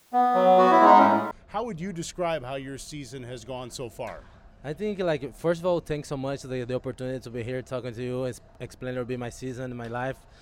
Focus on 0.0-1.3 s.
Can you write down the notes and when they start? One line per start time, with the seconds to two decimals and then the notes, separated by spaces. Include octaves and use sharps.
0.13 B3
0.35 F#3
0.57 B3 F#4
0.71 E4
0.80 G#3 D#4
0.98 C#4 E4
1.02 A2